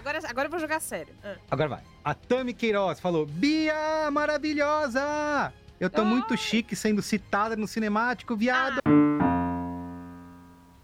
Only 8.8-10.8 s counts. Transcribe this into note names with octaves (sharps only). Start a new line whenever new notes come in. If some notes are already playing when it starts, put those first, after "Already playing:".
D3
F2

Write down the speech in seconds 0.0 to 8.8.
Agora, agora eu vou jogar sério. Agora vai. A Tami Queiroz falou: Bia maravilhosa! Eu tô Ai. muito chique sendo citada no cinemático, viado!